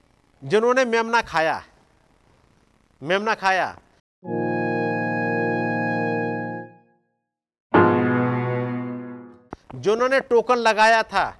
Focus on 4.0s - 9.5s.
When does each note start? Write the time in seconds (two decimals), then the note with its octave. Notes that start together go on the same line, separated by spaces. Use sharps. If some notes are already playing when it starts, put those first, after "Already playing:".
4.25 A#2 D#3 F3 G#5
7.74 G#2 B2 F3 G#3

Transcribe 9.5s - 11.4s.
जिन्होंने टोकन लगाया था